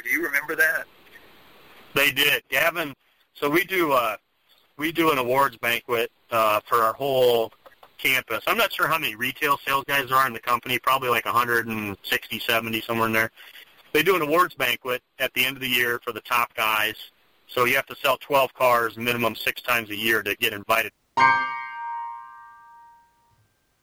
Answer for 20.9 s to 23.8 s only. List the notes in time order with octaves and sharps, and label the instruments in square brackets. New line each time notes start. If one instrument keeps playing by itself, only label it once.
[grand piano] A#5 C6 D6 G6 C7 C#7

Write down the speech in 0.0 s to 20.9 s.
Do you remember that? They did, Gavin. So we do uh we do an awards banquet uh for our whole campus. I'm not sure how many retail sales guys there are in the company, probably like 160, 70 somewhere in there. They do an awards banquet at the end of the year for the top guys. So you have to sell 12 cars minimum six times a year to get invited